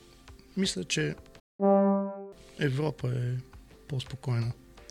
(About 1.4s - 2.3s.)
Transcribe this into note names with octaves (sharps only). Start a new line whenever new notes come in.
G3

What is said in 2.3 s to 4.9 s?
Европа е по-спокойна.